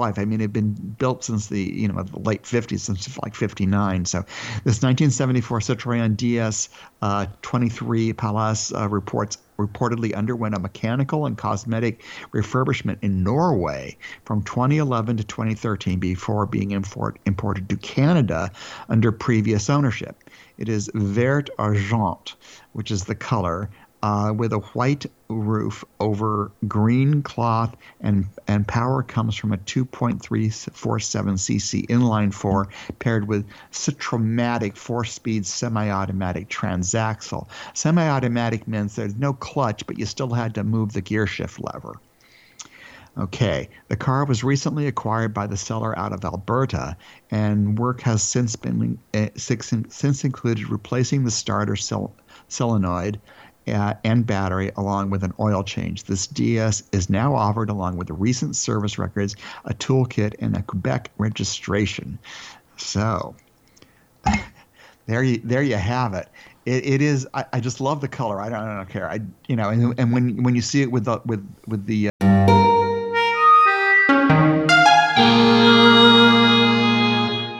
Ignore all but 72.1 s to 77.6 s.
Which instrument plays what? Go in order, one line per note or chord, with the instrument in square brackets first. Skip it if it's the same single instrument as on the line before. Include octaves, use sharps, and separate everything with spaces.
[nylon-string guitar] G2
A#4
[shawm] A#4
D#6
G4
[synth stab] C#4
D#3
F5
G#5
[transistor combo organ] A#2 G#3 [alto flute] A#3 [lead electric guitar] G#4 G5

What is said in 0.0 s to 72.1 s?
life. I mean, it had been built since the you know the late 50s, since like 59. So this 1974 Citroen DS uh, 23 Pallas uh, reports reportedly underwent a mechanical and cosmetic refurbishment in Norway from 2011 to 2013 before being import, imported to Canada under previous ownership. It is vert argent, which is the color, uh, with a white roof over green cloth, and and power comes from a 2.347 cc inline four paired with Citromatic four-speed semi-automatic transaxle. Semi-automatic means there's no clutch, but you still had to move the gear shift lever. Okay, the car was recently acquired by the seller out of Alberta, and work has since been uh, since included replacing the starter sol- solenoid and battery along with an oil change. This DS is now offered along with the recent service records, a toolkit, and a Quebec registration. So there you there you have it. It, it is. I, I just love the color. I don't, I don't care. I you know, and, and when when you see it with the with with the